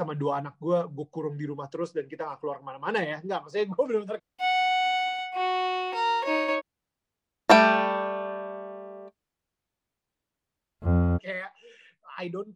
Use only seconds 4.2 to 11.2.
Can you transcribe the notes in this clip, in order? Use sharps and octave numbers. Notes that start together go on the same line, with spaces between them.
F#5
F#4
A#4
D#4 C#5
G3 A3 G5
F2